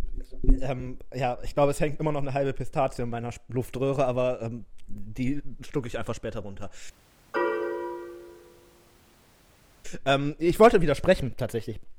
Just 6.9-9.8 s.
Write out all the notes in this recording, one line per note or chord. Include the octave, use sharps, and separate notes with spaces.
F4 G#4 A4 B4 C#5 D6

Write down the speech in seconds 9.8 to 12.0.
Ähm, ich wollte widersprechen, tatsächlich,